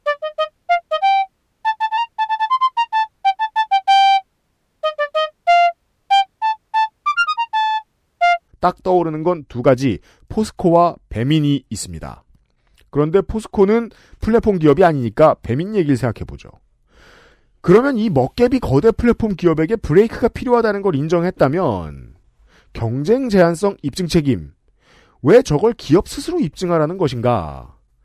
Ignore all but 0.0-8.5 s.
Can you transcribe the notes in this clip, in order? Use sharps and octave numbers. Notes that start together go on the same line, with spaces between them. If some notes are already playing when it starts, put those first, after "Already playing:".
D5
D#5
D#5
F5
D#5
G5
A5
A5
A5
A#5
A5
A5
A5
C6
C6
A#5
A5
G5
A5
A5
G5
G5
D#5
D5
D#5
F5
G5
A5
A5
D6
F6
D#6
A#5
A5
F5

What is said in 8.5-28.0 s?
딱 떠오르는 건 두 가지 포스코와 배민이 있습니다. 그런데 포스코는 플랫폼 기업이 아니니까 배민 얘기를 생각해 보죠. 그러면 이 먹개비 거대 플랫폼 기업에게 브레이크가 필요하다는 걸 인정했다면 경쟁 제한성 입증 책임 왜 저걸 기업 스스로 입증하라는 것인가?